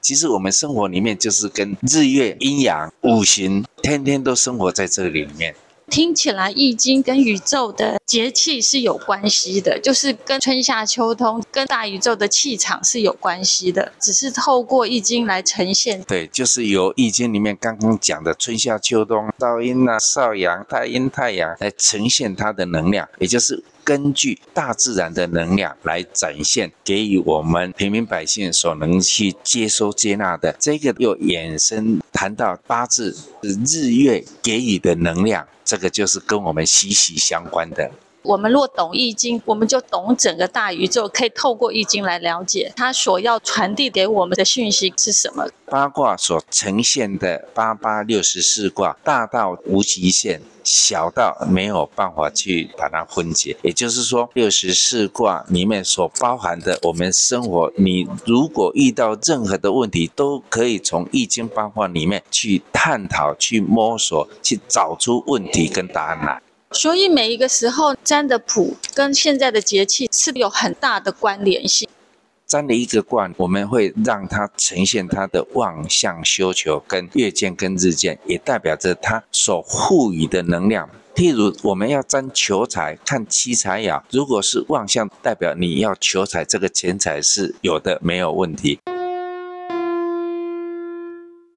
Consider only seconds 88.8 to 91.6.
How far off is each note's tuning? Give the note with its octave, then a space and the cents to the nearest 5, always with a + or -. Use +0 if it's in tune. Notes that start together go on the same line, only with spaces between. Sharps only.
F4 +45
F4 -30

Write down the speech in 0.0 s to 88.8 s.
其实我们生活里面就是跟日月阴阳五行，天天都生活在这里面。听起来，易经跟宇宙的节气是有关系的，就是跟春夏秋冬、跟大宇宙的气场是有关系的，只是透过易经来呈现。对，就是由易经里面刚刚讲的春夏秋冬、少阴啊、少阳、太阴、太阳来呈现它的能量，也就是根据大自然的能量来展现，给予我们平民百姓所能去接收接纳的。这个又衍生谈到八字日月给予的能量。这个就是跟我们息息相关的。我们若懂易经，我们就懂整个大宇宙，可以透过易经来了解它所要传递给我们的讯息是什么。八卦所呈现的八八六十四卦，大到无极限，小到没有办法去把它分解。也就是说，六十四卦里面所包含的我们生活，你如果遇到任何的问题，都可以从易经八卦里面去探讨、去摸索、去找出问题跟答案来。所以每一个时候占的谱跟现在的节气是有很大的关联性。占了一个卦，我们会让它呈现它的望相修求跟月见跟日见，也代表着它所赋予的能量譬如我们要占求财，看七财爻，如果是旺相，代表你要求财，这个钱财是有的，没有问题。